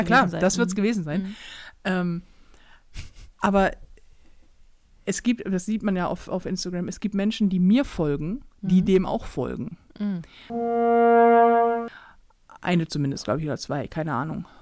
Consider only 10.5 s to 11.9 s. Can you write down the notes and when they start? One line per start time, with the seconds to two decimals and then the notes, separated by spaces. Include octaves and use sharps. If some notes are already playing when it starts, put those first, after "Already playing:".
Already playing: A#3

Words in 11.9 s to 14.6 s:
Eine zumindest, glaube ich, oder zwei, keine Ahnung.